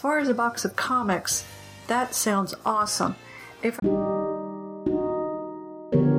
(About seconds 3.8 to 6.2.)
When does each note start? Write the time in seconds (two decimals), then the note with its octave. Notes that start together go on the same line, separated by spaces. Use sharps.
3.82 G3 D#4 G4
4.86 D#4 F#4
5.92 D3 F3 B3 G4 A#4 C#5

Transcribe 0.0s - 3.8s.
far as a box of comics, that sounds awesome. If